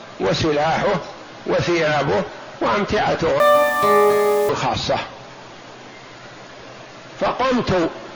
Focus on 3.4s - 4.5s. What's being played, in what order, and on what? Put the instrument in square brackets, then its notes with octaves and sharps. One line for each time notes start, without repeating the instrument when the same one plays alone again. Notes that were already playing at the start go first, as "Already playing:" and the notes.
Already playing: [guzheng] B3 [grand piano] D5
[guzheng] D4
G#3
G#4